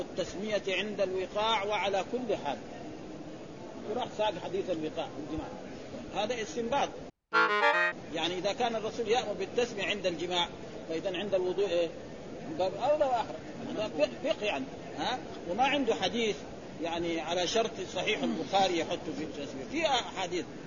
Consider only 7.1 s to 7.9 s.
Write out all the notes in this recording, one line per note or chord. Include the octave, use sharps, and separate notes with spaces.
E3 A3 F6
G#3
D4 A#4 G#5
F3 D#5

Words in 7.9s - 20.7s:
يعني إذا كان الرسول يأمر بالتسمية عند الجماع فإذا عند الوضوء إيه؟ باب اولى هذا فقه يعني. ها؟ وما عنده حديث يعني على شرط صحيح البخاري يحطه في التسمية. في أحاديث.